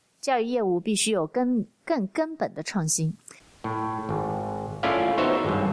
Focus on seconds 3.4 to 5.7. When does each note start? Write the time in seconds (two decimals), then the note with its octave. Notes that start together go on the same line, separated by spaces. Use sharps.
3.64 A2
4.09 G#1
4.83 A3 C#4 E4 F4 D5 F5
5.18 B3 D#4 F#4 C5 C#5 E5
5.45 G#1 G2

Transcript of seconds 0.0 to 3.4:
教育业务必须有更更根本的创新。